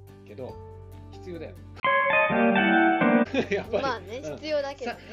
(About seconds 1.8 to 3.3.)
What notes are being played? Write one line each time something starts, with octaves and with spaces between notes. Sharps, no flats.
C#5 C6
D#5 A5
G3 A#3 G4
E4 F#5 G5 A5
A#3 B3 D4 C5